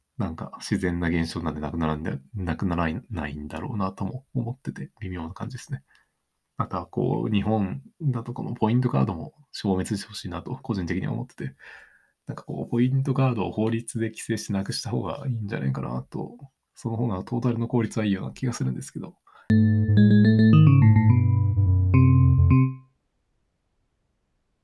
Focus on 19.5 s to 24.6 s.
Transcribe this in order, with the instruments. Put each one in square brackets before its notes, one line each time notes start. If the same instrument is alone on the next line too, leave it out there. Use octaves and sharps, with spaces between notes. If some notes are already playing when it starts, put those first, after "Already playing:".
Already playing: [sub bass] G#2 [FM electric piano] A3
[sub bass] G#2
[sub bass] A2 [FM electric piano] G#3
[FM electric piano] G#3
A3
A3
[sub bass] G#2 [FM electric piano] D#3
[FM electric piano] C#3
A2
A2
[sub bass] G2 [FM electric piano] B2
[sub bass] G2
F#2
[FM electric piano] C3
[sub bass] F2
F2
[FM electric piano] C3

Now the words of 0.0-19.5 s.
なんか自然な現象なんでなくならんで、なくならないんだろうなとも思ってて、微妙な感じですね。また、こう、日本だとこのポイントカードも消滅してほしいなと、個人的には思ってて、なんかこう、ポイントカードを法律で規制してなくした方がいいんじゃないかなと、その方がトータルの効率はいいような気がするんですけど、